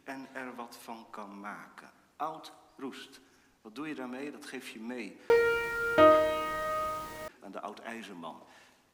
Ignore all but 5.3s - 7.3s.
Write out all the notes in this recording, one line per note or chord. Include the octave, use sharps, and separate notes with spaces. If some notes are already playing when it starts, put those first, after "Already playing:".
Already playing: A#4
D#4